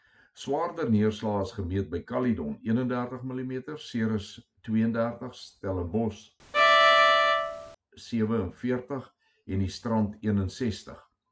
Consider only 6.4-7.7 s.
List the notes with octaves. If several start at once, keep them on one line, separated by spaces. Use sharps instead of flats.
D5 E5